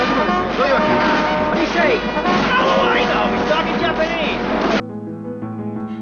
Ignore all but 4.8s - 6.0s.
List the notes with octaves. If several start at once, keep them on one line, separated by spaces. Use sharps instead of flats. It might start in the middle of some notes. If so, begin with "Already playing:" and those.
Already playing: A2 E3 B3
G#3
E3
B3
A2
G#3
A2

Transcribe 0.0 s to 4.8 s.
What do you say? Oh, I know. He's talking Japanese.